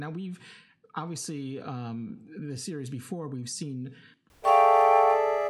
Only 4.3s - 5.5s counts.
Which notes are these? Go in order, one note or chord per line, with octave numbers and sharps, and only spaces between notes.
G#4 A4 D5 E5 F5 G5 C#6